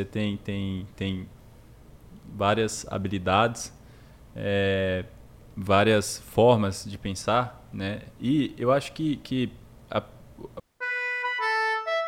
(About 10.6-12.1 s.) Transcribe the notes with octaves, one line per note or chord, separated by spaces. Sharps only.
B4
B5
A4
E5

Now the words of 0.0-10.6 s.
tem, tem, tem várias habilidades, é, várias formas de pensar, né? E eu acho que, que a